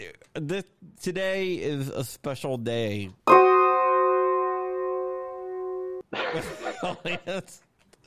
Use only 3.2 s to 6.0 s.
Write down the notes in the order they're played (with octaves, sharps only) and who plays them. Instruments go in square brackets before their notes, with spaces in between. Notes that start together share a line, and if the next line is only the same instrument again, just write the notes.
[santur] F#4 C5 D#6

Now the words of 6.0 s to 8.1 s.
It's